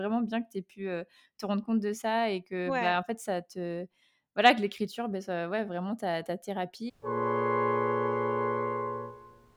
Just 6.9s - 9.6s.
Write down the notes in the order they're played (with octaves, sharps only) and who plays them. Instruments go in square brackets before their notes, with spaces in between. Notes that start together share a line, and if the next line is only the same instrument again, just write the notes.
[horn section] A#2 G#4 A4 B4 C#5 C6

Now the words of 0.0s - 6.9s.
vraiment bien que tu aies pu te rendre compte de ça et que bah, en fait ça te voilà, que l'écriture, ben, ça, ouais, vraiment ta, ta thérapie.